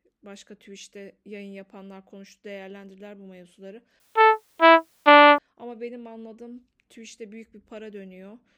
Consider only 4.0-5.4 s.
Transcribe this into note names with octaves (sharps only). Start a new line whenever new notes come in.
A4
E4
D4